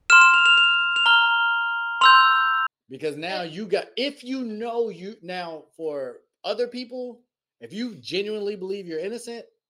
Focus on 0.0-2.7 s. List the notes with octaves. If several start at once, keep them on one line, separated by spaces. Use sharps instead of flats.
C6 F6 E7
E7
F7
F7
F7
F7
A#5 F6 G7
C6 E6 G6 F7